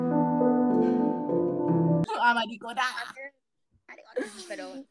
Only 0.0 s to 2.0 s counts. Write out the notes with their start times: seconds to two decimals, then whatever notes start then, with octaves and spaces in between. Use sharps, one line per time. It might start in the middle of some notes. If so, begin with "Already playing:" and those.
Already playing: E3 B3
0.11 D4
0.41 B3
0.69 F3 A3
0.99 D4
1.28 F3 B4
1.48 F3
1.58 D4
1.68 E3
1.88 D5